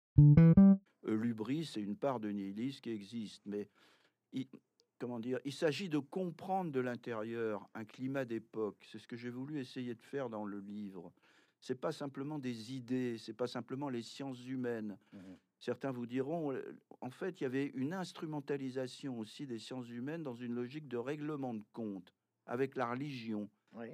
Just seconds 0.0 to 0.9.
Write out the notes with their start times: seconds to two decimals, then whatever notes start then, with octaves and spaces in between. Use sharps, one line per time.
0.18 D3
0.37 E3
0.57 G3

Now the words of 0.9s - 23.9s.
euh, l'ubris et une part de nihilisme qui existe. Mais il- comment dire Il s'agit de comprendre de l'intérieur un climat d'époque. C'est ce que j'ai voulu essayer de faire dans le livre. C'est pas simplement des idées, c'est pas simplement les sciences humaines. Mhm. Certains vous diront, euh, en fait, il y avait une instrumentalisation aussi des sciences humaines dans une logique de règlement de compte avec la religion, Oui.